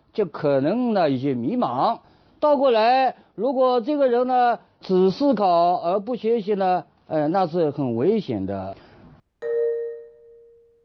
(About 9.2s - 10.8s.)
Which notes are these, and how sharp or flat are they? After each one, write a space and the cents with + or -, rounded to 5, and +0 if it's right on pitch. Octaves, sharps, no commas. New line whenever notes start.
A#4 +0 D5 +30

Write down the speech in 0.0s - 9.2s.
就可能呢有些迷茫。倒过来，如果这个人呢只思考而不学习呢，哎，那是很危险的。